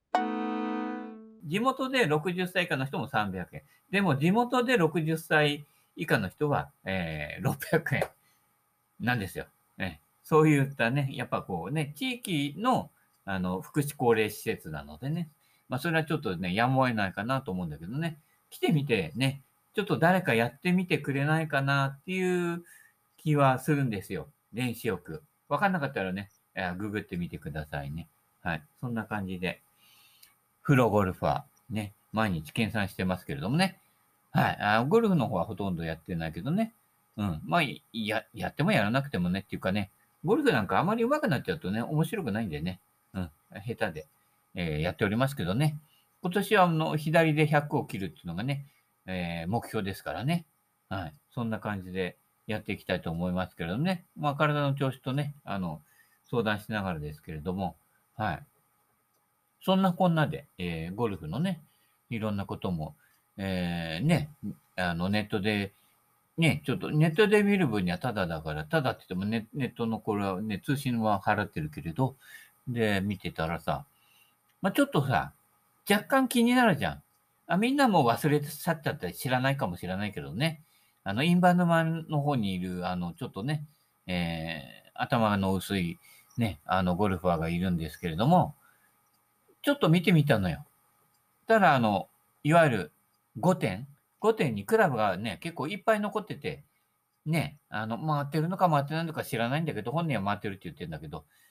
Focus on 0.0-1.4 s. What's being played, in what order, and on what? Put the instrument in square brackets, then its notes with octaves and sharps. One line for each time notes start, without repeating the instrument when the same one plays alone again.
[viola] A3 [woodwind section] B3 D#4 [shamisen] F#4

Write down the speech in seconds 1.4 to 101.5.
地元で60歳以下の人も300円。でも地元で60歳以下の人は、えー、600円 なんですよ。ね、そういったね、やっぱこうね、地域のあの福祉高齢施設なのでね、まあそれはちょっとね、やむを得ないかなと思うんだけどね、来てみてね、ちょっと誰かやってみてくれないかなっていう気はするんですよ。電子浴。わかんなかったらね、ググってみてくださいね。はい。そんな感じで。プロゴルファー、ね、毎日計算してますけれどもね。はい。あゴルフの方はほとんどやってないけどね。うん。まあ、や、やってもやらなくてもねっていうかね、ゴルフなんかあまり上手くなっちゃうとね、面白くないんでね。うん。下手で、えー、やっておりますけどね。今年はあの、左で100を切るっていうのがね、えー、目標ですからね。はい。そんな感じでやっていきたいと思いますけれどもね。まあ、体の調子とね、あの、相談しながらですけれども、はい。そんなこんなで、えー、ゴルフのね、いろんなことも、えー、ね、あの、ネットで、ね、ちょっとネットで見る分にはタダだから、タダって言ってもネネットのこれはね、通信は払ってるけれど、で、見てたらさ、まあ、ちょっとさ、若干気になるじゃん。あみんなも忘れ去っちゃったり知らないかもしれないけどね。あの、インバウンドマンの方にいる、あの、ちょっとね、えー、頭の薄い、ね、あの、ゴルファーがいるんですけれども、ちょっと見てみたのよ。たら、あの、いわゆる 5点 ?5 点にクラブがね、結構いっぱい残ってて、ね、あの、回ってるのか回ってないのか知らないんだけど、本人は回ってるって言ってるんだけど、